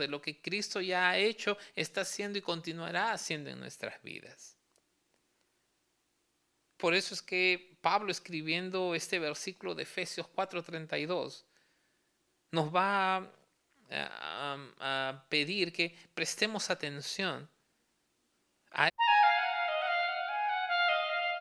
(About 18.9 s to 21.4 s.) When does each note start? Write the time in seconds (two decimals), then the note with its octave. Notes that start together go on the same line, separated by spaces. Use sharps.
18.99 A#5
19.07 G#5
19.23 F5
19.38 F#5
19.53 F5
19.68 D#5
19.82 F#5
19.87 F5
20.08 F#5
20.28 G#5
20.49 F#5
20.68 F5
20.89 D#5
21.09 F5